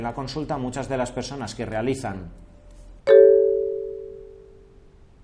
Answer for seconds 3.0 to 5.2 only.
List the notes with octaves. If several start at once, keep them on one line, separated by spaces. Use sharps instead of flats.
G4 A4 C#5